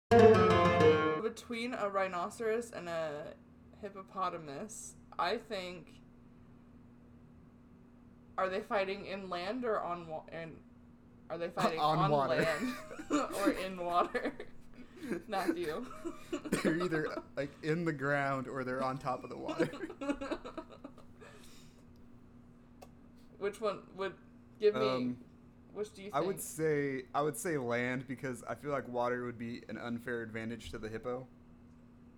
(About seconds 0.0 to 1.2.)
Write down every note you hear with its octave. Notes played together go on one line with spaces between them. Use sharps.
A#3
A3
F#3
F3
F3
D#3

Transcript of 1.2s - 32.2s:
between a rhinoceros and a hippopotamus, I think. Are they fighting inland or on wa- and Are they fighting On on, water. land or in water? Matthew. they're either like in the ground or they're on top of the water. Which one would give me? Um, which do you think? I would say I would say land because I feel like water would be an unfair advantage to the hippo.